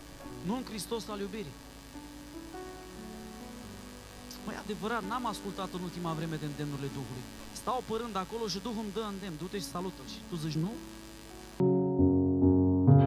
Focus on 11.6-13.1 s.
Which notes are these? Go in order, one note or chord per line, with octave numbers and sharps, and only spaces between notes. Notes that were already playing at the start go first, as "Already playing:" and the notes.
Already playing: C#3 F#3
F#2
F#2
C#3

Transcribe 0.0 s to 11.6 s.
nu în Hristos al iubirii. Măi, adevărat, n-am ascultat în ultima vreme de îndemnurile Duhului. Stau părând acolo și Duhul îmi dă îndemn, du-te și salută Și tu zici, nu?